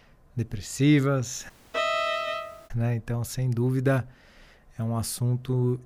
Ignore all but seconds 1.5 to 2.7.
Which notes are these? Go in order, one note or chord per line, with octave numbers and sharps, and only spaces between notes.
D#5 E5